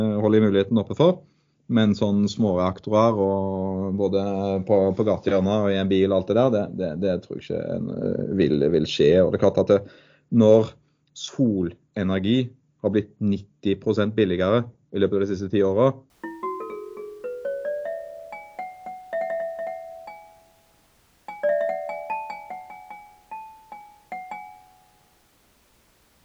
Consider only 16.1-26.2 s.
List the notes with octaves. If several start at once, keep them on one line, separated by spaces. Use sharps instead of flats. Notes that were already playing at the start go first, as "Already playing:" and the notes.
E4
F#4
A4
G#4
G#4
B4
C#5
D5
E5
G#5
F#5
F#5
E5
F#5
E5
E5
E5
F#5
G#5
G#5
D5
E5
E5
F#5
G#5
A5
G#5
F#5
G#5
G#5
A5
G#5
F#5
G#5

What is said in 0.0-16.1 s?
holder jeg muligheten oppe for. Men sånn småreaktorer og både på, på gatehjørner og i en bil og alt det der, det, det, det tror jeg ikke eh, vil, vil, skje. Og det er klart at det, når solenergi har blitt 90% billigere i løpet av de siste ti åra,